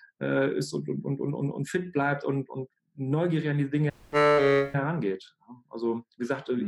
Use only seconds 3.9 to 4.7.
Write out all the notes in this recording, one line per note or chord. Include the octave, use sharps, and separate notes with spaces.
D3
C#3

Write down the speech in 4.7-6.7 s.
herangeht. Also wie gesagt, mhm.